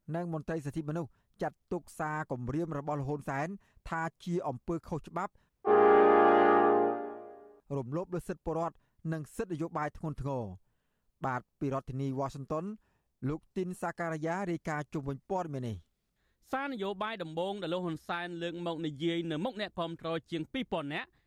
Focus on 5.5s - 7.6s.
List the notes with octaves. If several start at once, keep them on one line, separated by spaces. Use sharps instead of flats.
A#2 G#3 D4 F4 G4 G#4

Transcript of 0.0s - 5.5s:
និងមន្ត្រីសិទ្ធិមនុស្សចាត់ទុកសារគម្រាមរបស់លហ៊ុនសែនថាជាអំពើខុសច្បាប់